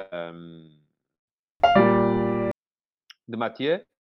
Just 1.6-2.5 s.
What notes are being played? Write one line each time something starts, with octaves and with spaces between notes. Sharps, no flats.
F5
A#2 G3 D5